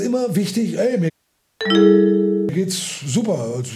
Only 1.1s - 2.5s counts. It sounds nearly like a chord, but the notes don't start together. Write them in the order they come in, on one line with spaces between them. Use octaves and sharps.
A4 G3 E4 G#4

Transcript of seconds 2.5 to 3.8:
geht's super,